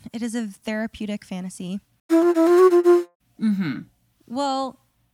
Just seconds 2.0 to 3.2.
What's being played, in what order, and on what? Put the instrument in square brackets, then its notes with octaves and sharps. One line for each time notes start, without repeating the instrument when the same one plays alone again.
[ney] E4
F4
E4
F4
F#4
F4
F4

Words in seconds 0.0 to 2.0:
It is a therapeutic fantasy.